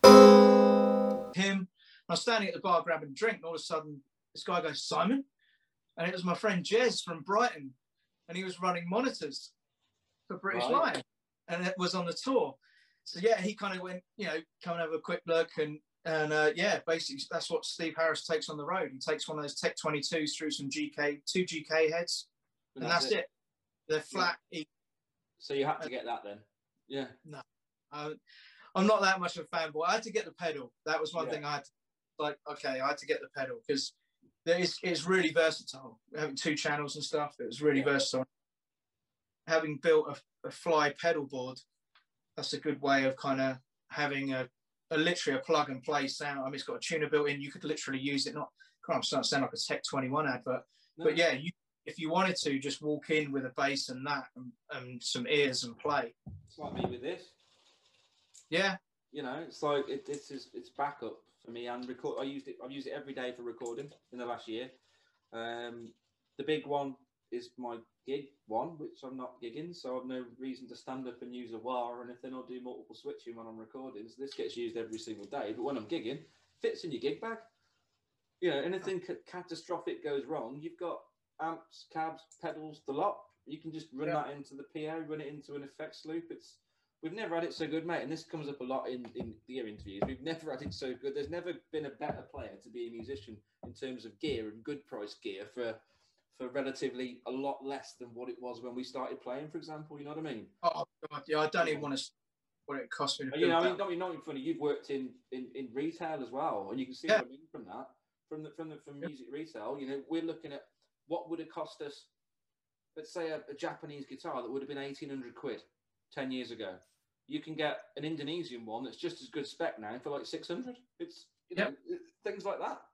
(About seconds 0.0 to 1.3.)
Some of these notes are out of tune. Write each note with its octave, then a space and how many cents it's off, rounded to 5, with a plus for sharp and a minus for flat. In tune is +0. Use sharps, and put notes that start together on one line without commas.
G#3 -15 C4 +0 B4 +0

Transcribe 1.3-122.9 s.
him. I was standing at the bar grabbing a drink, and all of a sudden this guy goes, "Simon," and it was my friend Jez from Brighton, and he was running monitors for British Right. Lion, and it was on the tour. So yeah, he kind of went, you know, come and have a quick look, and and uh, yeah, basically that's what Steve Harris takes on the road. He takes one of those Tech 22s through some GK, two GK heads, and that's, it. They're flat. E- So you had to uh, get that then. Yeah. No, I'm not that much of a fanboy. I had to get the pedal. That was one Yeah. thing I had to like. Okay, I had to get the pedal because it's it's really versatile. Having two channels and stuff, it was really Yeah. versatile. Having built a, a fly pedal board, that's a good way of kind of having a, a literally a plug and play sound. I mean, it's got a tuner built in. You could literally use it. Not, can't sound sound like a Tech 21 advert, No. but yeah, you if you wanted to, just walk in with a bass and that and, and some ears and play. It's like me with this. Yeah, You know, it's like it, this is it's backup for me and record. I used it. I've used it every day for recording in the last year. Um, the big one is my gig one, which I'm not gigging, so I've no reason to stand up and use a wah or anything or do multiple switching when I'm recording. So this gets used every single day. But when I'm gigging, fits in your gig bag. You know, anything ca- catastrophic goes wrong, you've got amps, cabs, pedals, the lot. You can just run Yeah. that into the PA, run it into an effects loop. It's we've never had it so good, mate. And this comes up a lot in in the gear interviews. We've never had it so good. There's never been a better player to be a musician in terms of gear and good price gear for for relatively a lot less than what it was when we started playing. For example, you know what I mean? Oh god, yeah, I don't even want to what it cost me to you know, I mean, not, not being funny. You've worked in, in, in retail as well, and you can see Yeah. what I mean from that, from the from the from music retail. You know, we're looking at what would it cost us let's say a, a Japanese guitar that would have been eighteen hundred quid ten years ago. You can get an Indonesian one that's just as good spec now for like six hundred. It's you know things like that.